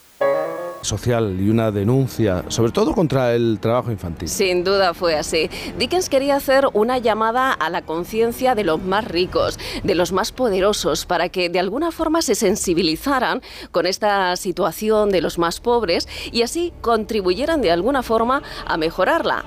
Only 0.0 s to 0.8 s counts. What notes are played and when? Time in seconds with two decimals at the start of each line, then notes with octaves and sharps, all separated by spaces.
0.21 C#3 C#5
0.34 D#3
0.45 E3
0.57 F3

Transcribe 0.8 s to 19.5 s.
social y una denuncia, sobre todo contra el trabajo infantil. Sin duda fue así. Dickens quería hacer una llamada a la conciencia de los más ricos, de los más poderosos, para que de alguna forma se sensibilizaran con esta situación de los más pobres y así contribuyeran de alguna forma a mejorarla.